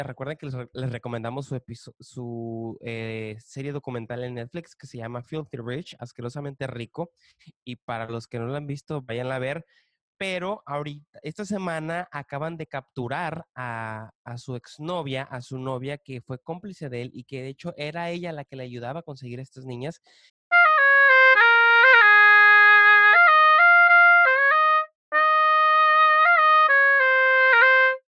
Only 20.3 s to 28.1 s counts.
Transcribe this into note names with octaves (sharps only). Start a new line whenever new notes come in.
F5
D#5
C#5
C5
G#4
A#4
C5
A#4
G#4
F5
D#5
F5
F5
C5
C#5
D#5
D#5
F5
D#5
C#5
C5
A#4
C5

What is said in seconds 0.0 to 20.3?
Recuerden que les, re- les recomendamos su, su eh, serie documental en Netflix que se llama Filthy Rich, asquerosamente rico. Y para los que no la han visto, vayan a ver. Pero ahorita, esta semana acaban de capturar a, a su exnovia, a su novia que fue cómplice de él y que de hecho era ella la que le ayudaba a conseguir a estas niñas